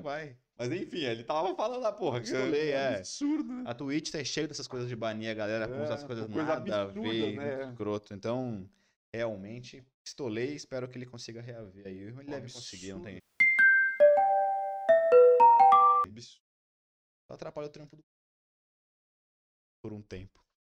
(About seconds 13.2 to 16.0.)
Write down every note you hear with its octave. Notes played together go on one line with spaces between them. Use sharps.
C7
G6
D5
G5
E5
B4
A#5
G5
D6